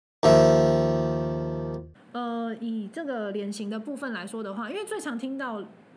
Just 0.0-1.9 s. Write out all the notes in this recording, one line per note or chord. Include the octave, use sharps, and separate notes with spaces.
D#2 F3 E5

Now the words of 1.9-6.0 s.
呃，以这个脸型的部分来说的话，因为最常听到